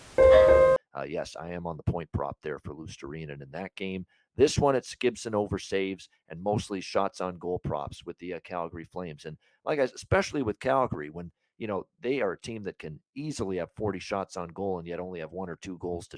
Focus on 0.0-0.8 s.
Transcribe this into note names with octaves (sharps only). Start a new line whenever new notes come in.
C5
D#5
C5